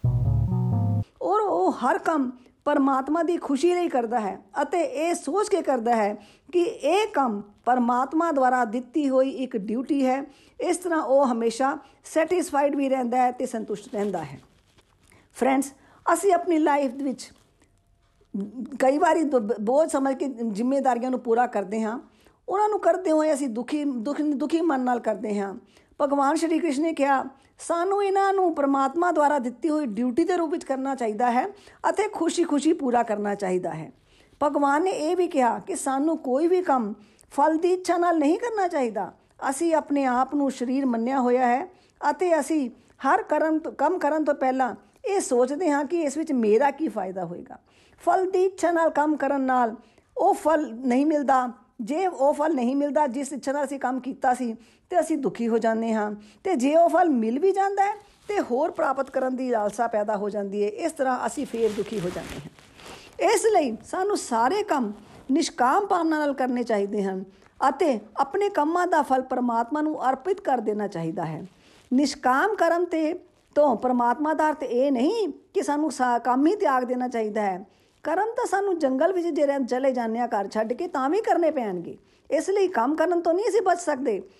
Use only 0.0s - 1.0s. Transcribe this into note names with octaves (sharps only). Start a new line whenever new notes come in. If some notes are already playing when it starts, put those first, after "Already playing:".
A1 B2
C#2 A2 C#3
B2 F#3
G#2 F3 A#3 B3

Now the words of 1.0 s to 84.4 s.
ਔਰ ਉਹ ਹਰ ਕੰਮ ਪਰਮਾਤਮਾ ਦੀ ਖੁਸ਼ੀ ਲਈ ਕਰਦਾ ਹੈ ਅਤੇ ਇਹ ਸੋਚ ਕੇ ਕਰਦਾ ਹੈ ਕਿ ਇਹ ਕੰਮ ਪਰਮਾਤਮਾ ਦੁਆਰਾ ਦਿੱਤੀ ਹੋਈ ਇੱਕ ਡਿਊਟੀ ਹੈ। ਇਸ ਤਰ੍ਹਾਂ ਉਹ ਹਮੇਸ਼ਾ ਸੈਟੀਸਫਾਈਡ ਵੀ ਰਹਿੰਦਾ ਹੈ ਤੇ ਸੰਤੁਸ਼ਟ ਰਹਿੰਦਾ ਹੈ। ਫਰੈਂਡਸ, ਅਸੀਂ ਆਪਣੀ ਲਾਈਫ ਵਿੱਚ ਕਈ ਵਾਰੀ ਬੋਝ ਸਮਝ ਕੇ ਜ਼ਿੰਮੇਵਾਰੀਆਂ ਨੂੰ ਪੂਰਾ ਕਰਦੇ ਹਾਂ। ਉਹਨਾਂ ਨੂੰ ਕਰਦੇ ਹੋਏ ਅਸੀਂ ਦੁਖੀ ਦੁਖੀ ਮਨ ਨਾਲ ਕਰਦੇ ਹਾਂ। ਭਗਵਾਨ ਸ਼੍ਰੀ ਕ੍ਰਿਸ਼ਨ ਨੇ ਕਿਹਾ, ਸਾਨੂੰ ਇਹਨਾਂ ਨੂੰ ਪ੍ਰਮਾਤਮਾ ਦੁਆਰਾ ਦਿੱਤੀ ਹੋਈ ਡਿਊਟੀ ਦੇ ਰੂਪ ਵਿੱਚ ਕਰਨਾ ਚਾਹੀਦਾ ਹੈ ਅਤੇ ਖੁਸ਼ੀ-ਖੁਸ਼ੀ ਪੂਰਾ ਕਰਨਾ ਚਾਹੀਦਾ ਹੈ। ਭਗਵਾਨ ਨੇ ਇਹ ਵੀ ਕਿਹਾ ਕਿ ਸਾਨੂੰ ਕੋਈ ਵੀ ਕੰਮ ਫਲ ਦੀ ਇੱਛਾ ਨਾਲ ਨਹੀਂ ਕਰਨਾ ਚਾਹੀਦਾ। ਅਸੀਂ ਆਪਣੇ ਆਪ ਨੂੰ ਸਰੀਰ ਮੰਨਿਆ ਹੋਇਆ ਹੈ ਅਤੇ ਅਸੀਂ ਹਰ ਕਰਮ ਕੰਮ ਕਰਨ ਤੋਂ ਪਹਿਲਾਂ ਇਹ ਸੋਚਦੇ ਹਾਂ ਕਿ ਇਸ ਵਿੱਚ ਮੇਰਾ ਕੀ ਫਾਇਦਾ ਹੋਏਗਾ। ਫਲ ਦੀ ਇੱਛਾ ਨਾਲ ਕੰਮ ਕਰਨ ਨਾਲ ਉਹ ਫਲ ਨਹੀਂ ਮਿਲਦਾ ਜੇ ਉਹ ਫਲ ਨਹੀਂ ਮਿਲਦਾ, ਜਿਸ ਇੱਛਾ ਨਾਲ ਅਸੀਂ ਕੰਮ ਕੀਤਾ ਸੀ, ਤੇ ਅਸੀਂ ਦੁਖੀ ਹੋ ਜਾਂਦੇ ਹਾਂ। ਤੇ ਜੇ ਉਹ ਫਲ ਮਿਲ ਵੀ ਜਾਂਦਾ ਹੈ, ਤੇ ਹੋਰ ਪ੍ਰਾਪਤ ਕਰਨ ਦੀ ਲਾਲਸਾ ਪੈਦਾ ਹੋ ਜਾਂਦੀ ਹੈ। ਇਸ ਤਰ੍ਹਾਂ ਅਸੀਂ ਫੇਰ ਦੁਖੀ ਹੋ ਜਾਂਦੇ ਹਾਂ। ਇਸ ਲਈ ਸਾਨੂੰ ਸਾਰੇ ਕੰਮ ਨਿਸ਼ਕਾਮ ਭਾਵਨਾ ਨਾਲ ਕਰਨੇ ਚਾਹੀਦੇ ਹਨ ਅਤੇ ਆਪਣੇ ਕੰਮਾਂ ਦਾ ਫਲ ਪਰਮਾਤਮਾ ਨੂੰ ਅਰਪਿਤ ਕਰ ਦੇਣਾ ਚਾਹੀਦਾ ਹੈ। ਨਿਸ਼ਕਾਮ ਕਰਮ ਤੇ ਤੋਂ ਪਰਮਾਤਮਾ ਦਾ ਅਰਥ ਇਹ ਨਹੀਂ ਕਿ ਸਾਨੂੰ ਕੰਮ ਹੀ ਤਿਆਗ ਦੇਣਾ ਚਾਹੀਦਾ ਹੈ। ਕਰਮ ਤਾਂ ਸਾਨੂੰ ਜੰਗਲ ਵਿੱਚ ਜੇ ਚਲੇ ਜਾਂਦੇ ਆ ਘਰ ਛੱਡ ਕੇ ਤਾਂ ਵੀ ਕਰਨੇ ਪੈਣਗੇ। ਇਸ ਲਈ ਕੰਮ ਕਰਨ ਤੋਂ ਨਹੀਂ ਅਸੀਂ ਬਚ ਸਕਦੇ।